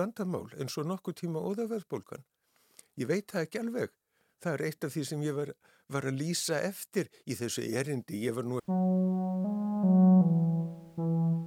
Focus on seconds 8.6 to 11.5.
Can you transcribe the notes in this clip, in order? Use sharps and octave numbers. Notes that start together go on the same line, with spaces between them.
F#3
G#3
F#3
E3
E3